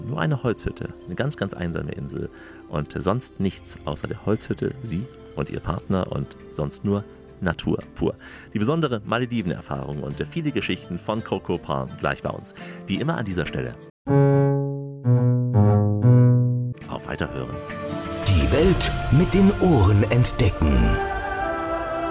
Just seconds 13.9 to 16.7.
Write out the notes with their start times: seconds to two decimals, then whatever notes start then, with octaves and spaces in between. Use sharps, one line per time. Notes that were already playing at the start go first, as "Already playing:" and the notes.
14.08 C#3
15.05 B2
15.54 G#2
16.03 B2